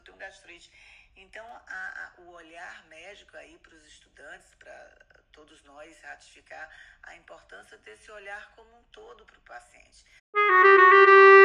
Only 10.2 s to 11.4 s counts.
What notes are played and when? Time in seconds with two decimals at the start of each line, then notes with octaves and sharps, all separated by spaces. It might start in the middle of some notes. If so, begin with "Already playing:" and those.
10.35 G#4
10.50 F#4
10.64 G4
10.78 F#4
10.92 G4
11.06 G4